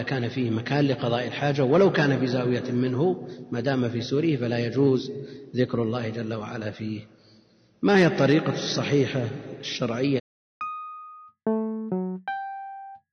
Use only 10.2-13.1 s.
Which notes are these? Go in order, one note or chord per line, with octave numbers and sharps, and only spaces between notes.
D#6
A3
F#3
G5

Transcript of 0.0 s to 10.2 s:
كان فيه مكان لقضاء الحاجة ولو كان في زاوية منه ما دام في سوره فلا يجوز ذكر الله جل وعلا فيه. ما هي الطريقة الصحيحة الشرعية